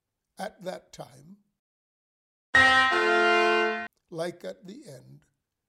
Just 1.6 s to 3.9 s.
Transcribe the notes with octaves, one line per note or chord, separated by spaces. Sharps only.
C4 A#6
A3 F4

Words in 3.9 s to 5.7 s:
like at the end,